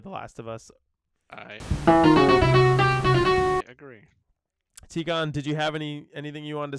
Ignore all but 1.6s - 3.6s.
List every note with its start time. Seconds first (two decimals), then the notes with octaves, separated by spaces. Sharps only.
1.71 D3
1.87 E3
2.04 D#3 F4
2.16 C#3 F#4
2.28 C3 F#4
2.41 C3 E4
2.54 F#4
2.79 G4
3.04 C3 F#4
3.14 F4
3.20 D3 F#4
3.37 D3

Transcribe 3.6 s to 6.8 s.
agree. Tigon, did you have any anything you wanted to